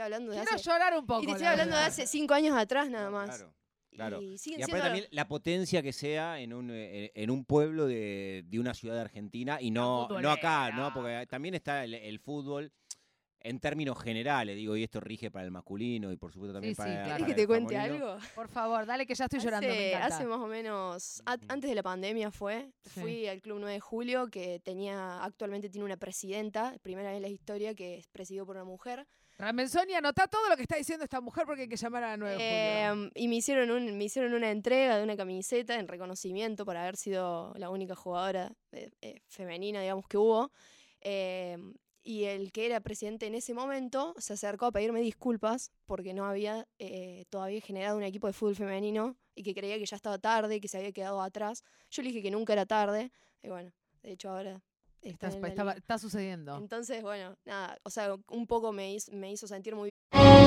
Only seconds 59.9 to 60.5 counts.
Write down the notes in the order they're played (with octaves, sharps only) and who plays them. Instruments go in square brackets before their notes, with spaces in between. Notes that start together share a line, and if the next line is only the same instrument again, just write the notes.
[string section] A#1 G#2 F#3 C#4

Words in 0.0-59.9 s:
hablando de Quiero hace... llorar un poco. Y te estoy la hablando de hace cinco años atrás nada No, más. Claro. claro. Y siguen Y aparte también la potencia que sea en un, eh, en un pueblo de, de una ciudad de Argentina y no, no acá, ¿no? Porque también está el, el fútbol. En términos generales, digo, y esto rige para el masculino y por supuesto también Sí, sí, para, claro. para ¿Querés que el te cuente algo? Por favor, dale que ya estoy llorando. me Hace, más o menos, a- antes de la pandemia fue, Sí. fui al Club 9 de Julio, que tenía, actualmente tiene una presidenta, primera vez en la historia, que es presidido por una mujer. Ramenzoni, anotá todo lo que está diciendo esta mujer porque hay que llamar a la 9 de julio. Em, y me hicieron, un, me hicieron una entrega de una camiseta en reconocimiento por haber sido la única jugadora eh, eh, femenina, digamos, que hubo. Em, y el que era presidente en ese momento se acercó a pedirme disculpas porque no había eh, todavía generado un equipo de fútbol femenino y que creía que ya estaba tarde, que se había quedado atrás. Yo le dije que nunca era tarde. Y bueno, de hecho ahora está Está, sucediendo. Entonces, bueno, nada, o sea, un poco me hizo, me hizo sentir muy